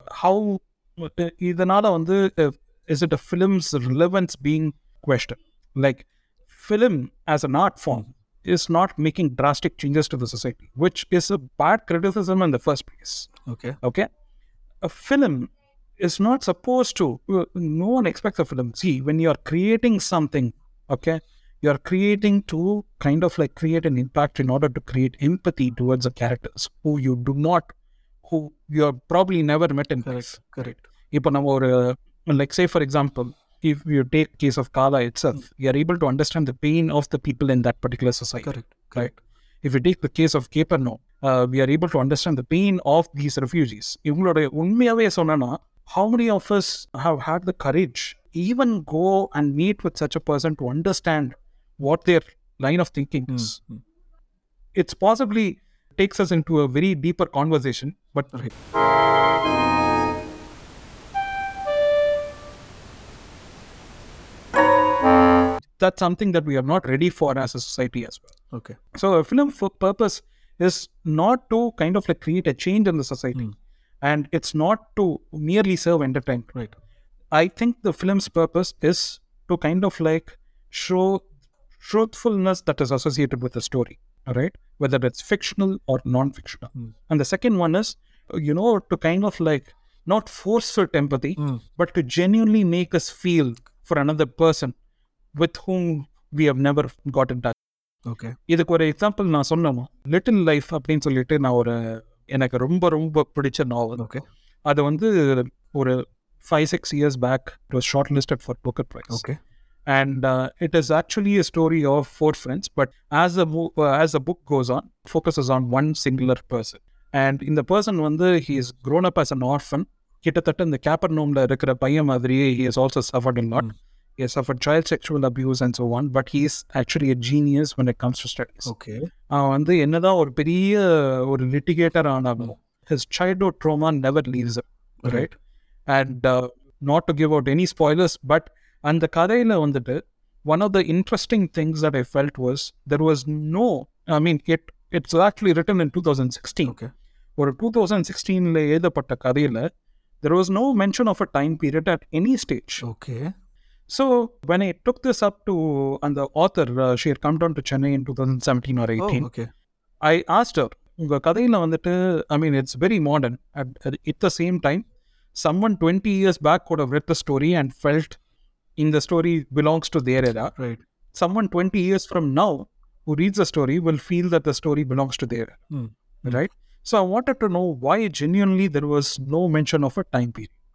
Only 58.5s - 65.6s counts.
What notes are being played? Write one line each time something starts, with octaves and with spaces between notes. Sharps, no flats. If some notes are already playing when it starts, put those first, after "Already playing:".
A1 C#3 C#4 E4 G#4 A#4 C6
F2 B2 D#4 G#5
G5
D5
G#2 B4 C#5 A#5
F2